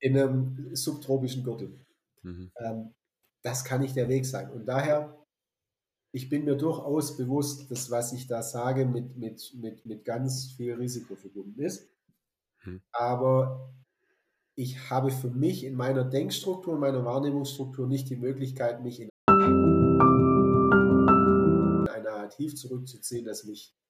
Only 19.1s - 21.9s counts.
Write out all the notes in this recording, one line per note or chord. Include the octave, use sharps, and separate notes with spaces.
G3 E6
F2
E3
C3
C3 D6
C3
G3
C3
G3 F6
F2
G3 E6
G3
E3
G3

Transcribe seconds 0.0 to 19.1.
in einem subtropischen Gürtel. Mhm. Ähm, das kann nicht der Weg sein. Und daher ich bin mir durchaus bewusst, dass was ich da sage, mit, mit, mit, mit ganz viel Risiko verbunden ist. Hm. Aber ich habe für mich in meiner Denkstruktur, in meiner Wahrnehmungsstruktur nicht die Möglichkeit, mich in